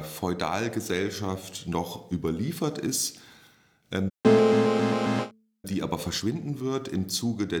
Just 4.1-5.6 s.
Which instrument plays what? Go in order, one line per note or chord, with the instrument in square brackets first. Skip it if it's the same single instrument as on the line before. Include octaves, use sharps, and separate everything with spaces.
[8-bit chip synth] A#2 G#3 C4 [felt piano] A3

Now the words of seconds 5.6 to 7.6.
die aber verschwinden wird im Zuge der